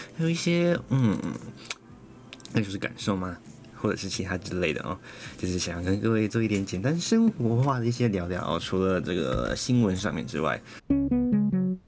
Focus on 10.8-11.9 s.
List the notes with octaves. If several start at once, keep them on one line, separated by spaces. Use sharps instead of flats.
C#2 C#4
B3
C#3 G#3
F#3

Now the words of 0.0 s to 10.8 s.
还有一些嗯，那就是感受吗？或者是其他之类的哦，就是想要跟各位做一点简单生活化的一些聊聊哦。除了这个新闻上面之外，